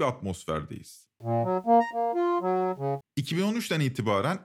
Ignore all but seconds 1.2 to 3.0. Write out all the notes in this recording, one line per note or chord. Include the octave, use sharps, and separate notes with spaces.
A#2
F#3
A#3
A#5
A#3
F4
F#3
C#3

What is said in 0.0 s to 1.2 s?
atmosferdeyiz.